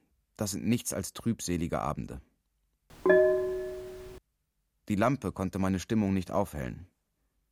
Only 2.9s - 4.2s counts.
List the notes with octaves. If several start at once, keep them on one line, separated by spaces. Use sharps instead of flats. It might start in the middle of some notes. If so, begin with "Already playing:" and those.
F#4 D#5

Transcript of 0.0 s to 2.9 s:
das sind nichts als trübselige Abende.